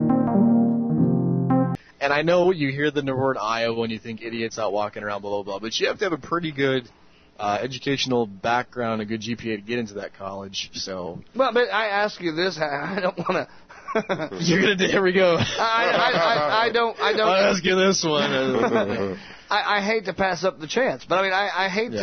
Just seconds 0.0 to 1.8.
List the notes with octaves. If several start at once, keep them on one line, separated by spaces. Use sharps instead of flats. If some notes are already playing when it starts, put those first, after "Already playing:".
Already playing: A#2 D#3
C4
A#3
G3
A#3
D#3
C3 F3
C4